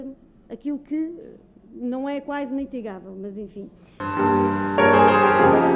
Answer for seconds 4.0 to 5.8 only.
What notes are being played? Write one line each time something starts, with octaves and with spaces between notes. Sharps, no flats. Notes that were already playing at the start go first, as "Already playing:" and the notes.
Already playing: G2 C5
G2 G3 A#3
G2 G3 A#3 A#4 C#5
G#4 C5
G#4 C5
G4 A#4
F2 C#3 F3 F4 G#4
D#4 G4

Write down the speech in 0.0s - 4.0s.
aquilo que não é quase mitigável, mas enfim.